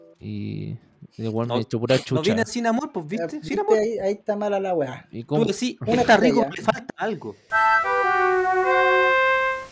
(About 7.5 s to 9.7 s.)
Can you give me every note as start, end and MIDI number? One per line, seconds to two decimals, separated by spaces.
7.52 7.81 76
7.52 7.75 81
7.52 7.75 91
7.84 8.35 67
7.84 8.01 71
8.03 9.09 66
8.66 9.62 72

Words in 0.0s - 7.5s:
y igual No- me echo pura No chucha. viene sin amor, pues, ¿viste? Sin amor. Ahí, ahí está mala la weá. ¿Y Tú cómo? decís, Una está rico, le falta algo.